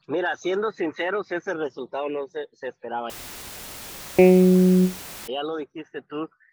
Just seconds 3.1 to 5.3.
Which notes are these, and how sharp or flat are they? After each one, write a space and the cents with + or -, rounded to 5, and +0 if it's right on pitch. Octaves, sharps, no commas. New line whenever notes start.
F#3 -15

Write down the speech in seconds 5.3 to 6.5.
Ya lo dijiste tú,